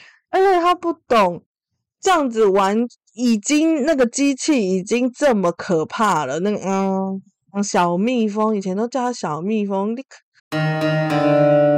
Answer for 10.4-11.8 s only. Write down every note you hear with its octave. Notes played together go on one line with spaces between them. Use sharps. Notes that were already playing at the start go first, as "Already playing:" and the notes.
D#3
D#3
D3